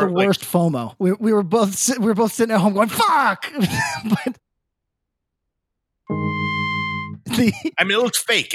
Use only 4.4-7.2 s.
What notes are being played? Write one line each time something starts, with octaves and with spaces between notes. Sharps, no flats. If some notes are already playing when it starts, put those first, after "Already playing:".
G2 D#3 G#3 C6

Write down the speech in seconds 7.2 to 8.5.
the I mean, it looked fake.